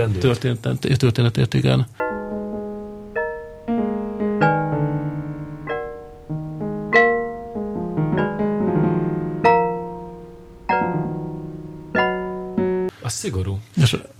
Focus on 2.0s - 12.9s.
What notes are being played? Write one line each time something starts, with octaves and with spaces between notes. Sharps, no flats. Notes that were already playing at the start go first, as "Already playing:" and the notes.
Already playing: D#4 F#4 B4 D#5
G#3
G#3
G#3
A#4 D#5 A#5
A#3
G#3
G#3
D#3 B4 D5 G#5
D3
D4 F#4 A#4 D5 F#5
D#3
G#3
A#3 F#4 A#4 F5
G#3
F3
D#3
F#3
G#3 B4 D5 G#5 B5
G#3
F#3
F3
D#3
F3
F3 A#4 F5 A#5
F#3 B4 D5 F#5 A#5
F3
D#3
F3
F#3 B4 D#5 F#5 B5
F#3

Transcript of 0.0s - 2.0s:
történet, történetért, igen.